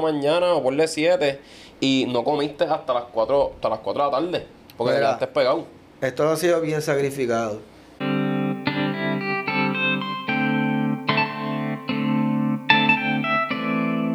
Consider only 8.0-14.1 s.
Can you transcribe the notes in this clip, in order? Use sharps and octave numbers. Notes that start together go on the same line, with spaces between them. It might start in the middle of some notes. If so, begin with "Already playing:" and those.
Already playing: D3 G3 C4
D3 G3 C4 D4
E4
G4
D3 G3 C4 A4
C5
C6
D3 A3 C4 G5
D3 A3 C4 C6
A5
C6
D3 A3 C4
D3 A3 C4 A5
A5
G5
E5
E3 A3 C4 D5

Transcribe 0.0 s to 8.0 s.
la mañana o por las 7 y no comiste hasta las 4, hasta las 4 de la tarde. Porque Mira, te pegado. Esto ha sido bien sacrificado.